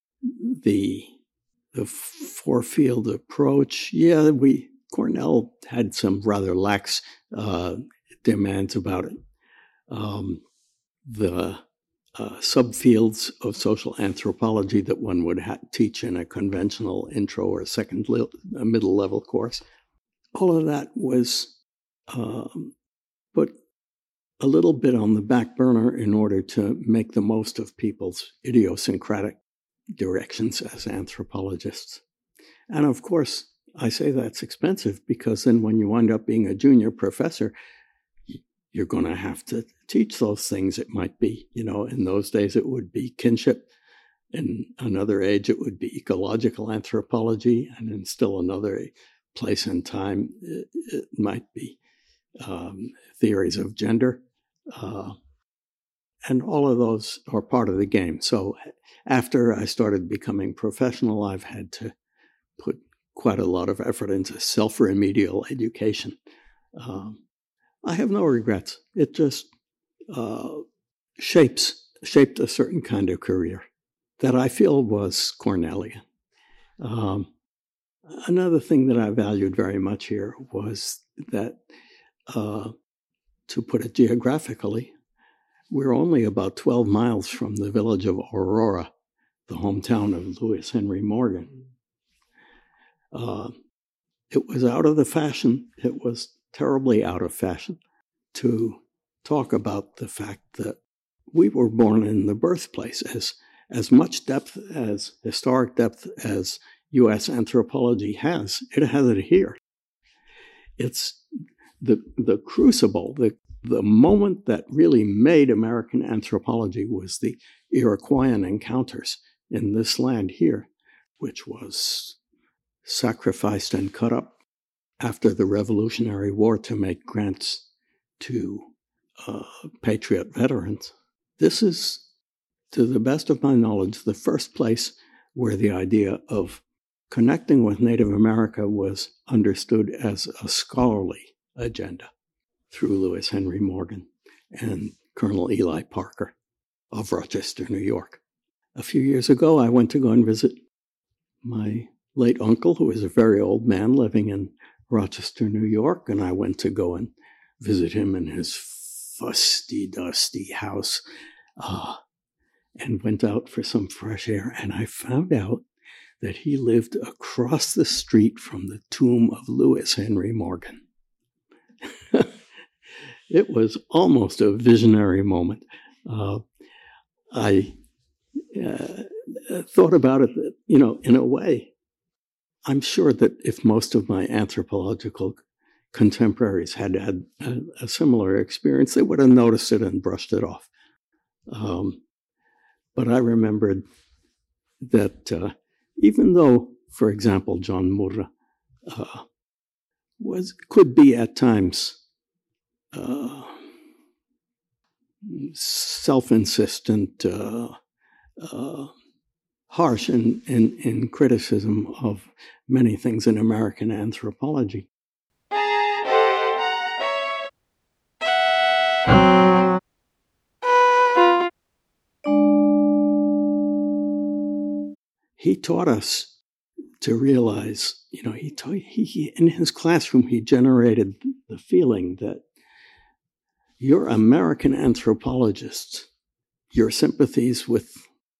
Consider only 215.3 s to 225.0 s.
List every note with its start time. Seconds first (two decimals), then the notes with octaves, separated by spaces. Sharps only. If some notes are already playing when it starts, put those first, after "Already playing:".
215.54 G#4 A5 A#5
216.05 G4 A4 C5 D#5 F#5
216.58 F#5 A#5
216.99 C#5 E5
218.21 E5 F#5
219.07 F#3 C4
220.65 B4
221.16 F4
222.24 G#3 D4 D5